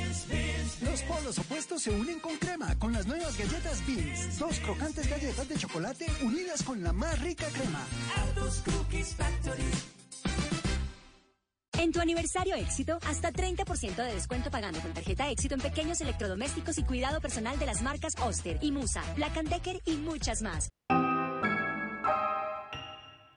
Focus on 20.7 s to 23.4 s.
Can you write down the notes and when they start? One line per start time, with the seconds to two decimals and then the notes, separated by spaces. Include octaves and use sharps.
20.90 E3 C4 G4 G5 D#6 E7
21.41 G#1 A3 E6 G#6 C#7
22.04 D#5 G5 G#5 C6 D#6 E6
22.73 F7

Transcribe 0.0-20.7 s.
Los polos opuestos se unen con crema con las nuevas galletas Beans. Dos crocantes galletas de chocolate unidas con la más rica crema. Cookies Factory. En tu aniversario éxito, hasta 30% de descuento pagando con tarjeta éxito en pequeños electrodomésticos y cuidado personal de las marcas Oster y Musa, Black Decker y muchas más.